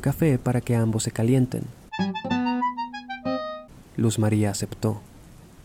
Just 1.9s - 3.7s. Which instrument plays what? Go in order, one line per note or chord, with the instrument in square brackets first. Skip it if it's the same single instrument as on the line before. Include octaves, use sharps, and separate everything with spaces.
[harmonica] A5
[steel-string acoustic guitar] G3 [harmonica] G#5
[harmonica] A5
[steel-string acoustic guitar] C4
[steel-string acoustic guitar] B3 [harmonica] A5
[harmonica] A#5
B5
A#5
G#5
G5
[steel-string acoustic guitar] C4 [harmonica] D#5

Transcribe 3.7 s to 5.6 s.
Luz María aceptó.